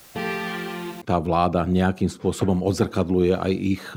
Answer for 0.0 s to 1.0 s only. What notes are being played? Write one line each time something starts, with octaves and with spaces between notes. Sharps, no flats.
F3 A3 F4 G4